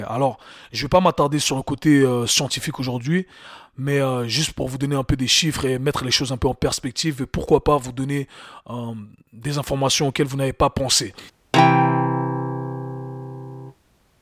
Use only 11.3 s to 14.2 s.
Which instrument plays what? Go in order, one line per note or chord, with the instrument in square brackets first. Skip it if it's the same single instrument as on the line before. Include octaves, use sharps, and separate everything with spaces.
[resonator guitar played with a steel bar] C3 E3 G5